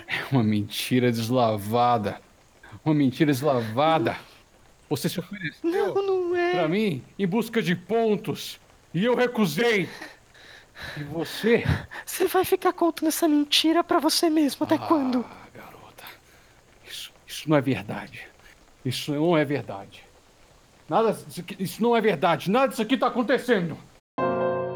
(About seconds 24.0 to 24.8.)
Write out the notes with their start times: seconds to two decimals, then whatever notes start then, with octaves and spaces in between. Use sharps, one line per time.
24.18 C3 F#3 A#3 C5
24.41 C5